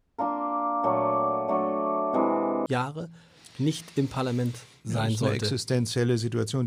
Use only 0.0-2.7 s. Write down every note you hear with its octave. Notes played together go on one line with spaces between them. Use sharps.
A#3 D4 F4 A#4
A#2 F#3 A3 D4
F#3 A3 D4
C3 E3 G#3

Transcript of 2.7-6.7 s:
Jahre nicht im Parlament sein ja, sollte. Eine existenzielle Situation.